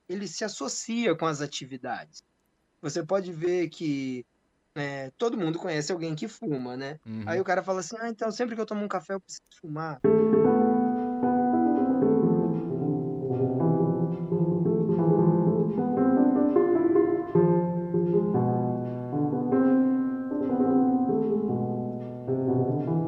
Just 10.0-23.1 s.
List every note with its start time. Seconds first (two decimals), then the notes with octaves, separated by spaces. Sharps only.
10.04 A3
10.33 A3
10.44 B3
11.23 B3
11.53 E4
11.65 D4
11.77 C4
11.90 B3
12.02 A3
12.22 F3
12.42 E3
12.69 C3
12.81 D3
13.21 C3
13.30 B2
13.40 C3
13.60 E3
13.80 F3
14.31 F3
14.39 E3
14.51 F3
14.65 A3
14.89 F3
14.98 E3
15.10 G#3
15.18 F3
15.47 A3
15.57 G#3
15.78 B3
15.97 C4
16.17 D4
16.36 D4
16.56 F4
16.75 E4
16.95 F4
17.35 F3
17.94 F3
18.13 G#3
18.34 B2
19.12 D3
19.32 B3
19.52 C4
20.31 D4
20.41 C4
20.49 B3
20.60 C4
20.65 B3
20.70 C4
21.09 A3
21.29 G#3
21.49 B2
22.27 C3
22.48 B2
22.57 C3
22.68 D3
22.87 E3